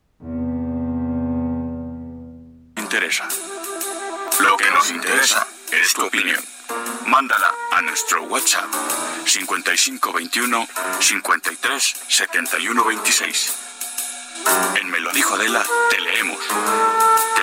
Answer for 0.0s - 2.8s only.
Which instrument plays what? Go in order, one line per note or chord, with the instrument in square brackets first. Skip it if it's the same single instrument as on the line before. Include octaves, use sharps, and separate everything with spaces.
[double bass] E2 C3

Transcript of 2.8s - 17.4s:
interesa. Lo que nos interesa es tu opinión. Mándala a nuestro WhatsApp 5521 53 71 26. En Me lo dijo Adela te leemos, te